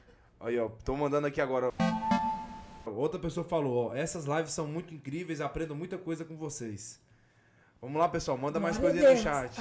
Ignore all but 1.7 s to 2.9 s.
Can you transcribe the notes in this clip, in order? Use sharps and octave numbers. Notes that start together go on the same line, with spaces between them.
F3 A3 G5
A5
A5
G3 A#3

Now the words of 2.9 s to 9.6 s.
Outra pessoa falou, ó, essas lives são muito incríveis, aprendo muita coisa com vocês. Vamos lá, pessoal, manda mais Glória coisa a aí no chat.